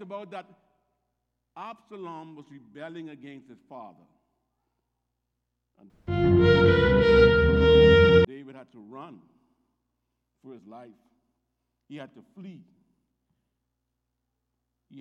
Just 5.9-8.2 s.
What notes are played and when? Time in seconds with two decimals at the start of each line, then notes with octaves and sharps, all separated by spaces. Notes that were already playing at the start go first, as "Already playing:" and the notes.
6.08 G1 F4
6.24 F#2 C#3 F3
6.39 G1 A#4
6.54 F#2 C#3 F3
6.68 C#2 B4
6.84 B2 G3
6.98 C#2 A#4
7.13 B2 G3
7.29 D#2
7.43 D#3 G3 C4
7.58 D#2 A#4
7.74 D#3 G3 C4
7.88 F2
8.03 C#3 F3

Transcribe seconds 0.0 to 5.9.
about that Absalom was rebelling against his father. And